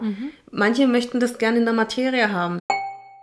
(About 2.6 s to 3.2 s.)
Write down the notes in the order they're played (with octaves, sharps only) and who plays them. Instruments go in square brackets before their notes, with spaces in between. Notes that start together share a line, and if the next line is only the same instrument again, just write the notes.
[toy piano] G5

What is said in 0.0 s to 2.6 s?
Mhm. Manche möchten das gerne in der Materie haben.